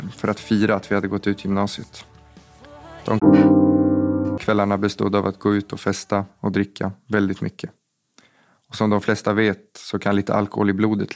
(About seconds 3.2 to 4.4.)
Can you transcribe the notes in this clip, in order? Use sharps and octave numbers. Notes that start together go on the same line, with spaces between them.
G2 D#3 G3 C4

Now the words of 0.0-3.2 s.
för att fira att vi hade gått ut gymnasiet. De